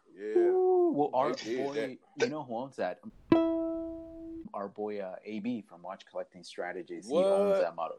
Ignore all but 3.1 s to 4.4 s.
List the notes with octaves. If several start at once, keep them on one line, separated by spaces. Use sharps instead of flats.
E4 E5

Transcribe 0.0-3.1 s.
yeah. Ooh, well, our boy, you know who owns that?